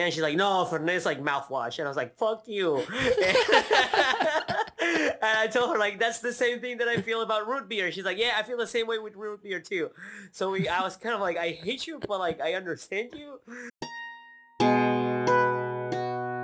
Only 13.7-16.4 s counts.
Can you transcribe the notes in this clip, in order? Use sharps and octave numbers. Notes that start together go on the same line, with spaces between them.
A#5
B2 G#3
B4
F#4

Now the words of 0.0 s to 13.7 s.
And she's like, no, Fernet is like mouthwash. And I was like, fuck you. and I told her like, that's the same thing that I feel about root beer. She's like, yeah, I feel the same way with root beer too. So we, I was kind of like, I hate you, but like, I understand you.